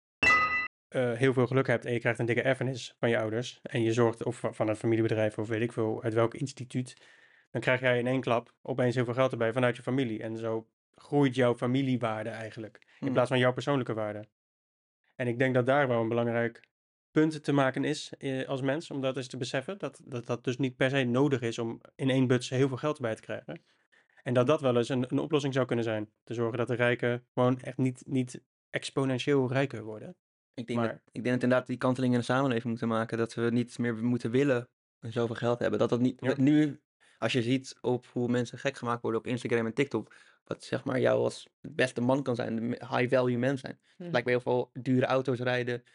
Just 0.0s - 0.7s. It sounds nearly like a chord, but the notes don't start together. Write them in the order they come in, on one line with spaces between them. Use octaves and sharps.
E7 B6 D#6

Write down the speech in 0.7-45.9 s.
eh, heel veel geluk hebt en je krijgt een dikke erfenis van je ouders en je zorgt, of van een familiebedrijf of weet ik veel, uit welk instituut, dan krijg jij in één klap opeens heel veel geld erbij vanuit je familie. En zo groeit jouw familiewaarde eigenlijk, in Hmm. plaats van jouw persoonlijke waarde. En ik denk dat daar wel een belangrijk punt te maken is eh, als mens, om dat eens te beseffen, dat, dat dat dus niet per se nodig is om in één buts heel veel geld erbij te krijgen. En dat dat wel eens een, een oplossing zou kunnen zijn. Te zorgen dat de rijken gewoon echt niet, niet exponentieel rijker worden. Ik denk, Maar- dat, ik denk dat inderdaad die kanteling in de samenleving moeten maken. Dat we niet meer moeten willen zoveel geld hebben. Dat dat niet. Ja. Nu, als je ziet op hoe mensen gek gemaakt worden op Instagram en TikTok. Wat zeg maar jou als het beste man kan zijn. De high value man zijn. Hm. Lijkt me heel veel dure auto's rijden.